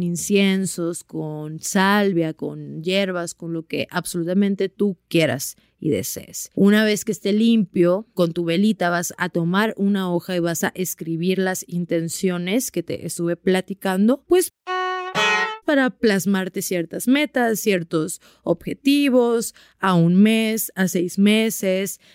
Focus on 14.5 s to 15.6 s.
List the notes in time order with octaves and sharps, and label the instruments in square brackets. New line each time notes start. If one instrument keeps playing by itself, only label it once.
[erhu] F#4
[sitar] F#3 G#3 [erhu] A4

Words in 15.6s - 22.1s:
para plasmarte ciertas metas, ciertos objetivos, a un mes, a seis meses.